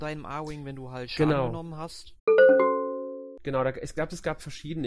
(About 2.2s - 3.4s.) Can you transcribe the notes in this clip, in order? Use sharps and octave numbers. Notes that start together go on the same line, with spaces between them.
A4
C5
C#4
F#4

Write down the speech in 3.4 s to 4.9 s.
Genau, da, ich glaube, es gab verschiedene.